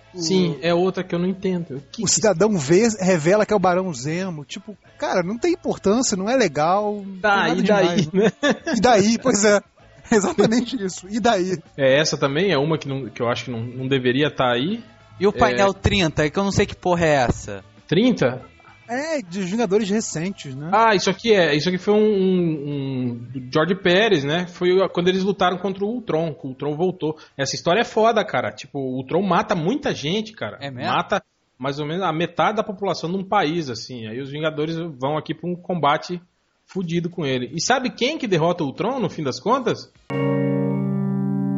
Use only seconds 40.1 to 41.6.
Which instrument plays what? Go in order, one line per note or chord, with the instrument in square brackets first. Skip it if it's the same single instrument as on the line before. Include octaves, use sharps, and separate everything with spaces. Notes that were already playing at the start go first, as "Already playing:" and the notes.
Already playing: [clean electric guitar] C#3 G3 A#4 C#5